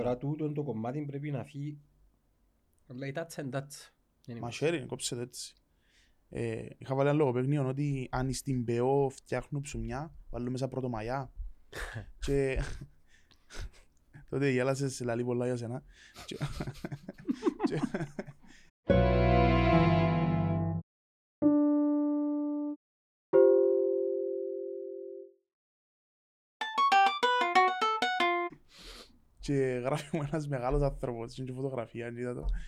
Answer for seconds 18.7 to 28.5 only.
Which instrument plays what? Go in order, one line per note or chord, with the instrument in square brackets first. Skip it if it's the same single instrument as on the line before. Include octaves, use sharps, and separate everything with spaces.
[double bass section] B1 [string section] B3 E4 F4 [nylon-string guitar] B4 C#5
[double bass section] G1 [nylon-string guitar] E3
[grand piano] D4
[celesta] F4 G4 C5
[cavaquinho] A5
C#6
G4
D6
B4
F4
F#4
F#5
A4
F#5
F4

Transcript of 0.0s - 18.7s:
Τώρα τούτο το κομμάτι πρέπει να φύγει αλλά η τάτσα είναι τάτσα. Δεν είναι Μαχαίρι, κόψε το έτσι. Ε, είχα βάλει ένα λογοπαίγνιο ότι αν στην ΠΕΟ φτιάχνουν ψουμιά, βάλουν μέσα πρωτομαγιά. και τότε γέλασες λαλεί πολλά για σένα. και, και,